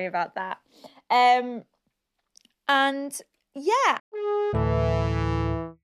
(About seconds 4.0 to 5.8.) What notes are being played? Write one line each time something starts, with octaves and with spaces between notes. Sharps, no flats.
G#4
D2 A2 E3 A4